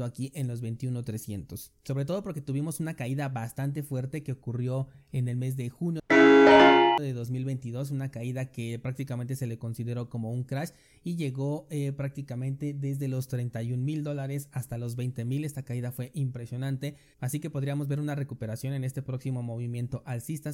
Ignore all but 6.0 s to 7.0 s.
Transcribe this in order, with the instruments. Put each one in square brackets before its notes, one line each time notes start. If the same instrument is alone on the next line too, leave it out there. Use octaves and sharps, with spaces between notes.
[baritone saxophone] C#3 [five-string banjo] E4 [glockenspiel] B6
[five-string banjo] D#5 [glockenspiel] G#5 A#5 F#7
[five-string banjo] F4